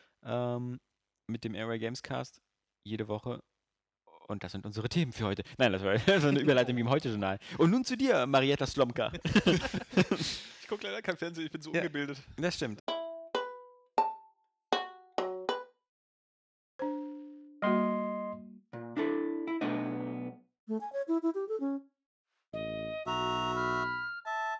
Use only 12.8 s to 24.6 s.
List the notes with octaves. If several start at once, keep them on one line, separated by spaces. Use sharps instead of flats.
E4
B4
A5
F#4
F#3
B4
D4 C5
G3 A#3 F#4 D#5 C6
A#2
D4 E4 A4
E4
B1 A3 B3 D4 D#5
A3
G#5
C#5
E4
E4
G4
A4
C#4
A1 D#5
B1 F#4 E5 A#5
B5 F6
E5 A5